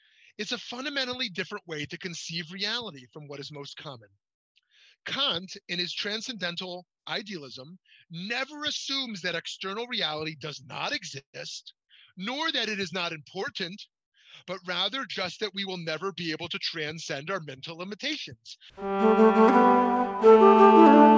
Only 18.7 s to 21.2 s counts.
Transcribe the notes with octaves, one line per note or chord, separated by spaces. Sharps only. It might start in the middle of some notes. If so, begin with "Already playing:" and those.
G3
A3
A3
A3
C#4
B3
A3 A4
G4
G4
E4
C#4
D4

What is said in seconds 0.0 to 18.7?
It's a fundamentally different way to conceive reality from what is most common. Kant, in his transcendental idealism, never assumes that external reality does not exist, nor that it is not important, but rather just that we will never be able to transcend our mental limitations.